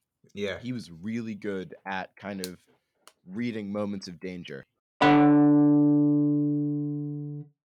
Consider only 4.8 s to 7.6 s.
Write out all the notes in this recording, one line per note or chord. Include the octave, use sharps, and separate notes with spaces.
D3 F#5 B5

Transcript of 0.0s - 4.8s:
Yeah. he was really good at kind of reading moments of danger.